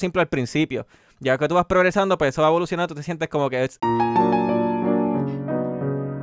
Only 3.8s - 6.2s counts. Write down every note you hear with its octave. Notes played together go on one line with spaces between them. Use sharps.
A#2 A#5
G#5
F#3 A#3 D4 A5
G#5
A#2 D5
F#3 A#3 D4
C#3
F#3 B3 D#4
C#3